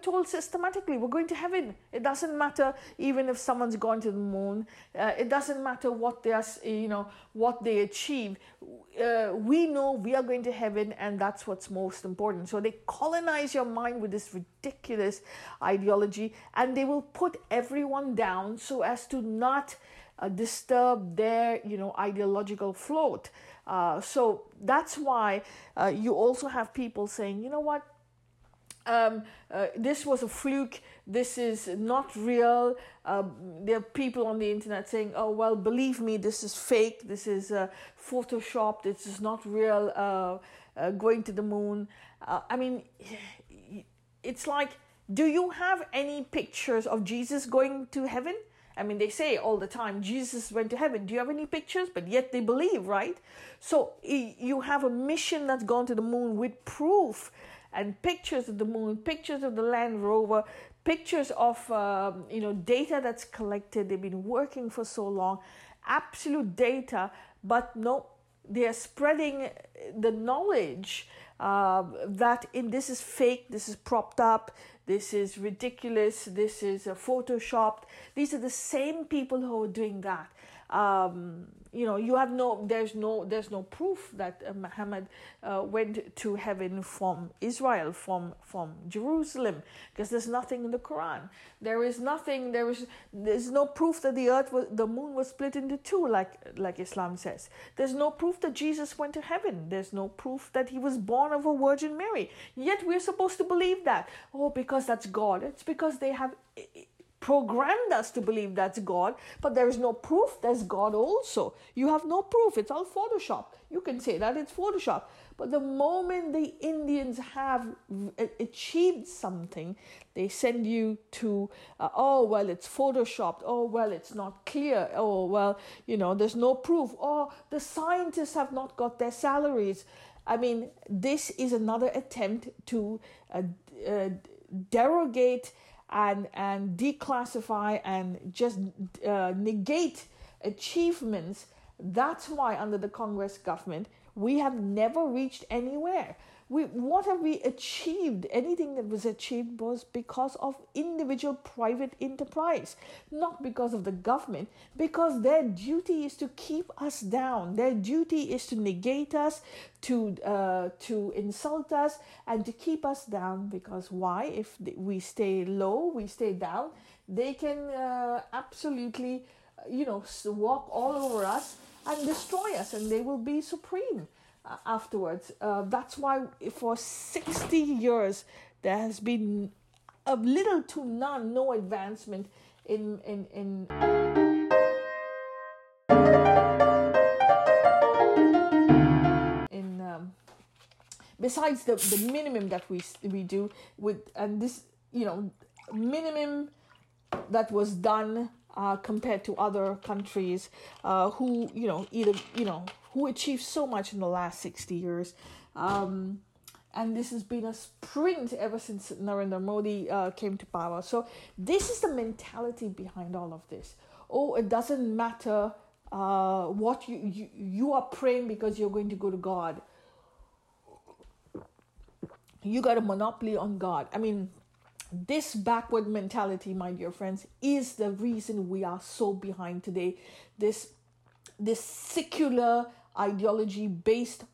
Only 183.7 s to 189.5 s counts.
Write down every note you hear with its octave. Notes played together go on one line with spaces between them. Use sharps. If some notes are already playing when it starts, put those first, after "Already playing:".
Already playing: D2
F4 G#4
D#4 G4
C5 D#5
F2 D3 G#3 D5 F5
D#5
D5 F5
G5
D5 F5
D5 F5
C5 D#5
G5
D5 F5
C5 D#5
D5 F5
A#4 D5
A#4
F4 G#4
D#4 G4
F4
D#4
D2 C3 D#3 F4
F4